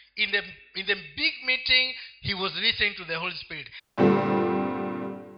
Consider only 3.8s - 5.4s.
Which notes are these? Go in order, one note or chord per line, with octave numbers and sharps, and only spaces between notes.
G2 A#2 D3 G3 A3 C4